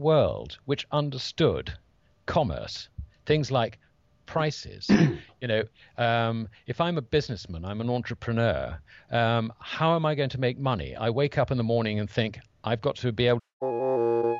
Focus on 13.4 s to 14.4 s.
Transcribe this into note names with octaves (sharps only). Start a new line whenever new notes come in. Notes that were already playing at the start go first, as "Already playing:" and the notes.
C3 G#5
A#2
C3
A#2
A#2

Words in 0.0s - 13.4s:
world which understood commerce, things like prices. you know, um, if I'm a businessman, I'm an entrepreneur, um, how am I going to make money? I wake up in the morning and think, I've got to be able